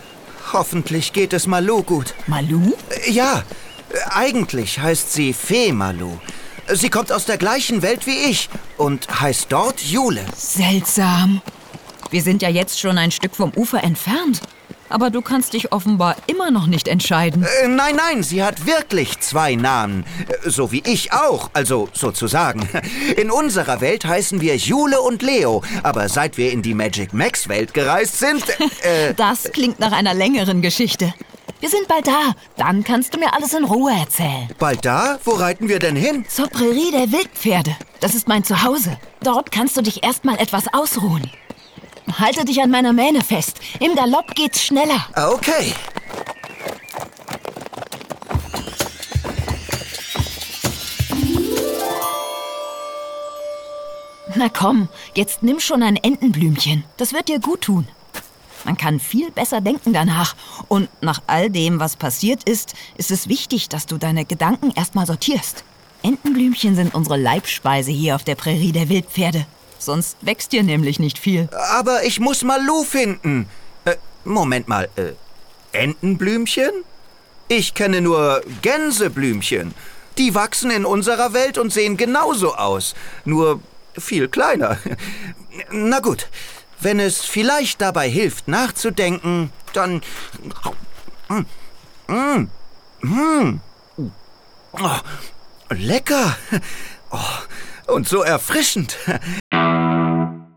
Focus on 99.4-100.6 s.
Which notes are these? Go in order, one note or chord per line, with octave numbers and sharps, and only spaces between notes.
E2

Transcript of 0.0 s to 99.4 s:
hoffentlich geht es Malu gut. Malu? Äh, Ja, eigentlich heißt sie Fee Malu. Sie kommt aus der gleichen Welt wie ich und heißt dort Jule. Seltsam. Wir sind ja jetzt schon ein Stück vom Ufer entfernt. Aber du kannst dich offenbar immer noch nicht entscheiden. Äh, nein, nein, sie hat wirklich zwei Namen. Äh, So wie ich auch, also sozusagen. In unserer Welt heißen wir Jule und Leo. Aber seit wir in die Magic Max Welt gereist sind, äh, Das klingt nach einer längeren Geschichte. Wir sind bald da. Dann kannst du mir alles in Ruhe erzählen. bald da? Wo reiten wir denn hin? Zur Prärie der Wildpferde. Das ist mein Zuhause. Dort kannst du dich erstmal etwas ausruhen. Halte dich an meiner Mähne fest. Im Galopp geht's schneller. Ah, Okay. Na komm, jetzt nimm schon ein Entenblümchen. Das wird dir gut tun. Man kann viel besser denken danach. Und nach all dem, was passiert ist, ist es wichtig, dass du deine Gedanken erstmal sortierst. Entenblümchen sind unsere Leibspeise hier auf der Prärie der Wildpferde. Sonst wächst dir nämlich nicht viel. Aber ich muss Malu finden. Äh, Moment mal. Äh, Entenblümchen? Ich kenne nur Gänseblümchen. Die wachsen in unserer Welt und sehen genauso aus. Nur viel kleiner. Na gut. Wenn es vielleicht dabei hilft, nachzudenken, dann. Mm, mm. Oh, lecker. Oh, und so erfrischend.